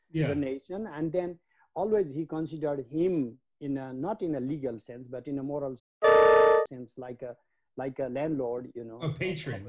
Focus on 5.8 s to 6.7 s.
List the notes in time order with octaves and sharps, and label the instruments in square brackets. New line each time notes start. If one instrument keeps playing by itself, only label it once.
[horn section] A4 A#4 D5 D#5